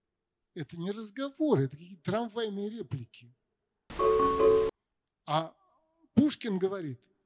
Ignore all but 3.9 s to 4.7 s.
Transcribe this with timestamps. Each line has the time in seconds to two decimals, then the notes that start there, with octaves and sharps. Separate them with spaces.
3.99 F#4 A4 C#5 C#6
4.19 C#4 C#6
4.39 F#4 A4 C#5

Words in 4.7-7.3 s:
А Пушкин говорит,